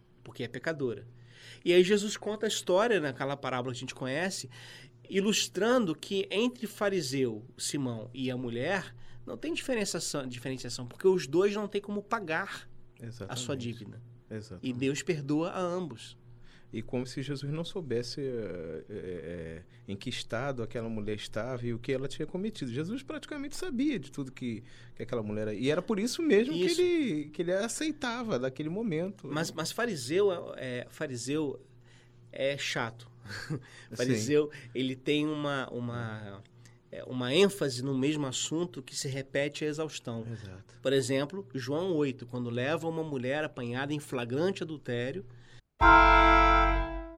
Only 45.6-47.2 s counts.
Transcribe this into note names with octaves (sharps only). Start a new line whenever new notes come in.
F#1 E4 A4 F5 G5 A#5 C6 F6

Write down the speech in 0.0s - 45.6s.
porque é pecadora. E aí Jesus conta a história naquela parábola que a gente conhece, ilustrando que entre fariseu, Simão e a mulher não tem diferenciação, diferenciação porque os dois não têm como pagar a Exatamente. sua dívida. Exato. E Deus perdoa a ambos. E como se Jesus não soubesse eh, eh, em que estado aquela mulher estava e o que ela tinha cometido. Jesus praticamente sabia de tudo que, que aquela mulher era. E era por isso mesmo Isso. Que, ele, que ele aceitava daquele momento. Mas, mas fariseu, é, é- fariseu é chato. fariseu, ele tem uma, uma, é, uma ênfase no mesmo assunto que se repete a exaustão. Exato. Por exemplo, João 8, quando leva uma mulher apanhada em flagrante adultério,